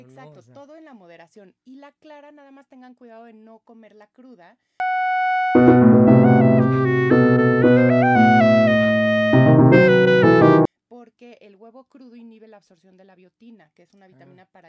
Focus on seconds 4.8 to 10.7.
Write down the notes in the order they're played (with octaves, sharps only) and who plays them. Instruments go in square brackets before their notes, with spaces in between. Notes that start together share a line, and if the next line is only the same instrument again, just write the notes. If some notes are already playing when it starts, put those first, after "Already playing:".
Already playing: [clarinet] F#5
[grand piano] B2
B2
A2
B2
[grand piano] C3 [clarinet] E5
[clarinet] F#5
E5
G4
F#4
[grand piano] B2 [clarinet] A4
[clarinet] A4
[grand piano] B2 [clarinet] B4
[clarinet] C5
E5
G5
[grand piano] A2 [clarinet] F#5
[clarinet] E5
D#5
[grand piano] C3
D#3
C3
[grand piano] F#3 [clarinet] C5
[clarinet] B4
B4
[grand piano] E3 [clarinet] A4
[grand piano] D#3 [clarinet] G4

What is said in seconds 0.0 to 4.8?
Exacto, todo en la moderación. Y la clara, nada más tengan cuidado de no comerla cruda,